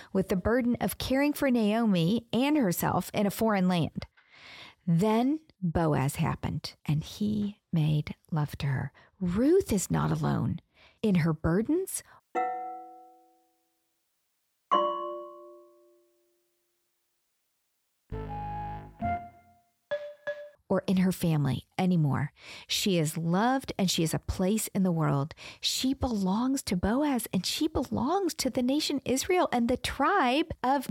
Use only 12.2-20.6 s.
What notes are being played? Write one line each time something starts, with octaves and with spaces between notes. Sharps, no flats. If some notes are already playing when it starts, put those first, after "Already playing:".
E4 B4 F5 F#5 E6
F4 D5 C6 C#6
G#1 A4
G#5
F2 B2 A3 F5
D5
D5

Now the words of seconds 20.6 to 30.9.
or in her family anymore. She is loved and she has a place in the world. She belongs to Boaz and she belongs to the nation Israel and the tribe of